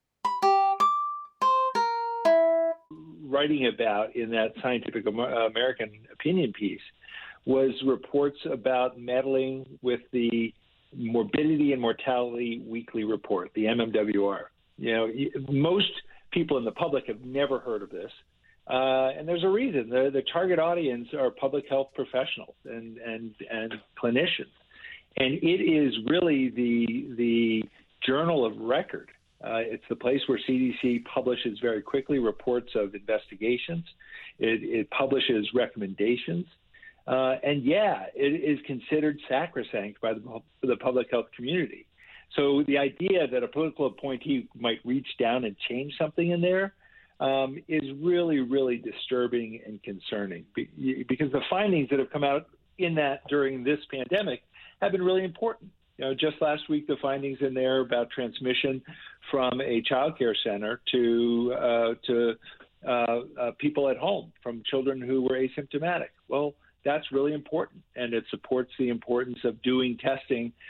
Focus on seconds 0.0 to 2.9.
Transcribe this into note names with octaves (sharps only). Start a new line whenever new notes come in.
B5
G4
D6
C5
A#4
E4